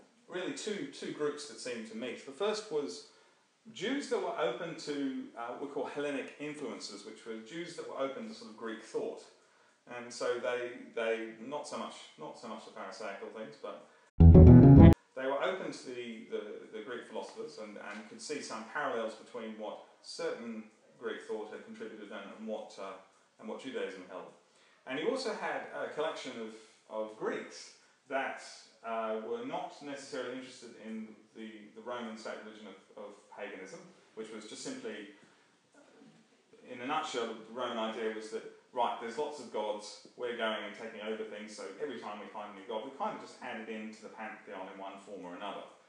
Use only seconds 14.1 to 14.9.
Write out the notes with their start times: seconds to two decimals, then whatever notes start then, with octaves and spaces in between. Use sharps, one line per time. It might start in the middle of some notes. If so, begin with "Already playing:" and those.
14.20 E2
14.34 E2 D3 F#3
14.47 B2 E3
14.63 C#3
14.76 D#2 G#2 E3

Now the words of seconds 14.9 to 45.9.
they were open to the, the, the Greek philosophers and, and could see some parallels between what certain Greek thought had contributed and, and what uh, and what Judaism held. And he also had a collection of, of Greeks that uh, were not necessarily interested in the, the Roman state religion of, of paganism, which was just simply, in a nutshell, the Roman idea was that right, there's lots of gods, we're going and taking over things, so every time we find a new god, we kind of just add it into the pantheon in one form or another.